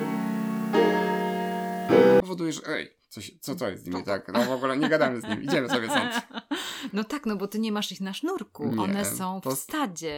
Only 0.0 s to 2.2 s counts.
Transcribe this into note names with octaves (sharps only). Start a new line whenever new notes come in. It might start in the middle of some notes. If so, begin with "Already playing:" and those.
Already playing: D#3 F#3 A3 C#4 F#4
F#3 A#3 D#4 G#4
C3 E3 G3 B3